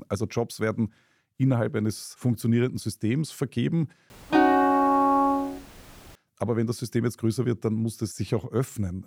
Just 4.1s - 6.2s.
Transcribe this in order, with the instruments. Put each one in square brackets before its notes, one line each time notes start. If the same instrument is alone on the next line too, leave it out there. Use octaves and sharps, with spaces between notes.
[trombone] C#4 [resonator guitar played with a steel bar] D#4 F#4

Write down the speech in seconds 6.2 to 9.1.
Aber wenn das System jetzt größer wird, dann muss es sich auch öffnen.